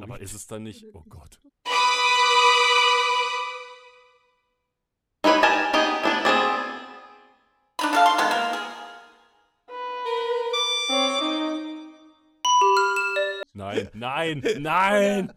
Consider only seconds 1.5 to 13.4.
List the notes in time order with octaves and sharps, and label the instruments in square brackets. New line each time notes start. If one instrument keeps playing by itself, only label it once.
[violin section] B4 B5 D6 D#6
[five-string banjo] D#4 E4 G4 B4 C#5
G4 A#4 G#5 A5
B3 D#4 G4 G#4
B3 D4 E4
B3 C4 G#4 D5
[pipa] D4 D#4 B5
D4 A4 F5
C6
D#3 G#3 B3 A4
A#3 A#4
G#4
[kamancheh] B4
[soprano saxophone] A#4
D6
[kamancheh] C4 C#5
[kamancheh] D#4 [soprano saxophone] D#5
[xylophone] B5
G4
F6
E7
D5